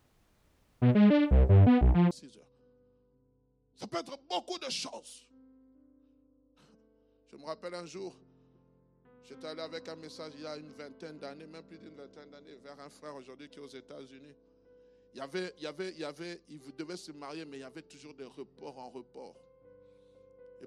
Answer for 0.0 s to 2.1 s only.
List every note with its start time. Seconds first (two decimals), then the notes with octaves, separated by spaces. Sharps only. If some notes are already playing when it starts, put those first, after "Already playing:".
0.82 B2
0.95 G#3
1.10 D4
1.31 C2
1.49 G2
1.67 B3
1.81 B1
1.94 F3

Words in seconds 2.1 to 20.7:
6 heures. Ça peut être beaucoup de choses. Je me rappelle un jour, J'étais allé avec un message il y a une vingtaine d'années, même plus d'une vingtaine d'années, vers un frère aujourd'hui qui est aux États-Unis. Il y avait, il y avait, il y avait, il devait se marier, mais il y avait toujours des reports en report. Et